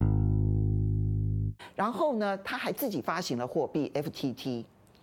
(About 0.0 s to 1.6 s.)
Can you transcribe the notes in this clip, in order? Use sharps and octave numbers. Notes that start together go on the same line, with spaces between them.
G#1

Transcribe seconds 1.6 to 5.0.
然后呢，他还自己发行了货币 FTT。